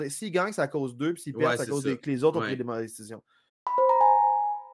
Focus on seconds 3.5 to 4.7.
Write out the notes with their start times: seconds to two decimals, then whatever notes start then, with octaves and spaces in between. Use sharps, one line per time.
3.67 B5
3.78 C5
3.89 A#5
4.01 G#5